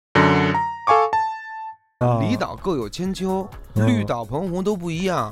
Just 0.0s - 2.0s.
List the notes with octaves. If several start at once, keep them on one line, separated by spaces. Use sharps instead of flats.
F#2 D3 A#6
A#5
A4 F5 G#5 C#6 D6
A5